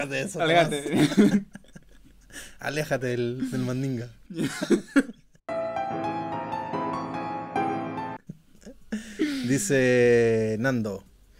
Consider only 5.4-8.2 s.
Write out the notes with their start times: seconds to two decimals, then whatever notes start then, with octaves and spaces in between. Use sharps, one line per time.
5.49 A#1 E5
5.76 G5
5.90 A2 E3 G#3 C4
6.04 G#5
6.32 A#1 A#5
6.52 A5
6.73 A2 E3 G#3 C4 B5
6.93 C#6
7.14 A#1 G#5
7.56 A2 E3 G#3 C4 G5
7.97 A5